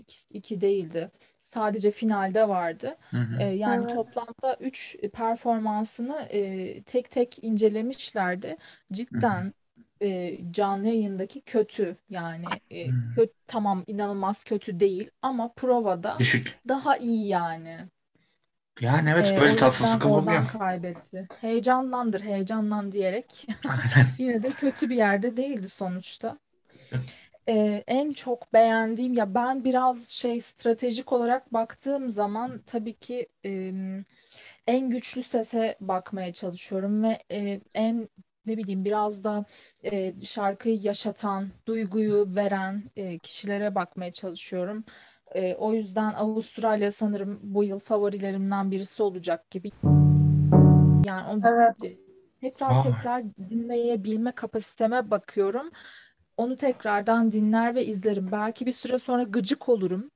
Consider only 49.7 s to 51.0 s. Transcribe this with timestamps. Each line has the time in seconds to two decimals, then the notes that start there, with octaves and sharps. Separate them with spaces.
49.83 F#2 D3 F#3
50.52 F#2 D3 F#3